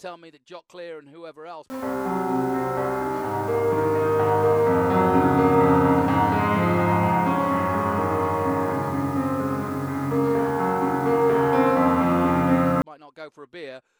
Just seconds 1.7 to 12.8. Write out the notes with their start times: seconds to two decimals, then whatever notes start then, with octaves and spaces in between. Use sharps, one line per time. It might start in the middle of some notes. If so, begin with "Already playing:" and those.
Already playing: C4
1.82 C2
2.05 F#3
2.29 C3
2.53 C4
2.77 C2
3.00 D#4
3.24 G#2
3.48 A#3
3.72 D#3
3.95 D#4
4.19 G#2
4.42 A#3
4.66 F2
4.90 F#3
5.14 C#3
5.37 A#3
5.60 F2
5.85 G#2
6.08 G#2
6.32 G#3
6.56 F3
6.79 G#2
7.03 G#2
7.26 C#4
7.51 F#2
7.74 G#3
7.98 D#3
8.21 C#4
8.45 F#2
8.69 C#3
8.93 C#3
9.16 C4
9.40 G#3
9.63 C#3
9.88 C#3
10.11 A#3
10.35 D#2
10.59 F#3
10.82 C#3
11.06 A#3
11.29 D#2
11.53 C4
11.77 F2
12.01 F3
12.24 C#3
12.47 C4